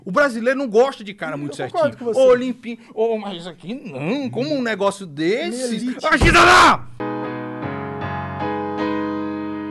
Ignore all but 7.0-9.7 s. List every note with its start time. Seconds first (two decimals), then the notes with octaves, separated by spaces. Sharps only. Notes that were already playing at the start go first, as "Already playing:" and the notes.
Already playing: B2 G#3 D#4 G#4 B4
7.23 B2 G#3 D#4 G#4 B4
7.62 F#2 C#3 G#3
8.01 F#2 C#3 G#3
8.40 G#3 D#4 G#4 B4
8.78 G#3 D#4 G#4 B4